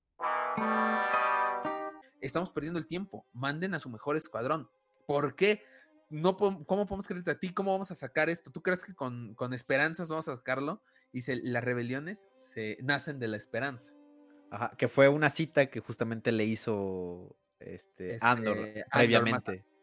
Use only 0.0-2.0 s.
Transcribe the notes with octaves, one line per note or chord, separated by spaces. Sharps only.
B2 D#3 E3
B2 G3 A3
B4 D#5
D#4 G4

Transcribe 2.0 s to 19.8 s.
Estamos perdiendo el tiempo, manden a su mejor escuadrón. ¿Por qué? No, ¿Cómo podemos creerte a ti? ¿Cómo vamos a sacar esto? ¿Tú crees que con, con esperanzas vamos a sacarlo? Dice, las rebeliones se nacen de la esperanza. Ajá, que fue una cita que justamente le hizo este, Este, Andor Andor previamente.